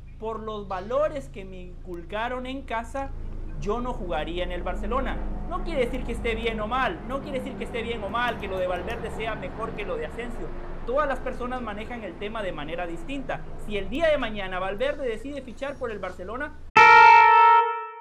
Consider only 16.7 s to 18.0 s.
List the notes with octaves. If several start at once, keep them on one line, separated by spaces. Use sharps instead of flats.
A4 A#4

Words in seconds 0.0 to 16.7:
por los valores que me inculcaron en casa, yo no jugaría en el Barcelona. No quiere decir que esté bien o mal, no quiere decir que esté bien o mal, que lo de Valverde sea mejor que lo de Asensio. Todas las personas manejan el tema de manera distinta. Si el día de mañana Valverde decide fichar por el Barcelona,